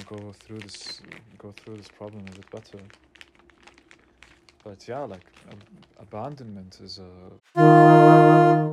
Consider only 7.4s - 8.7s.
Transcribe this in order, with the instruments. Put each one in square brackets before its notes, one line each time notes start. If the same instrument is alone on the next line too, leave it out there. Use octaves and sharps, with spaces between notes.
[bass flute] D#3 [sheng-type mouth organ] F4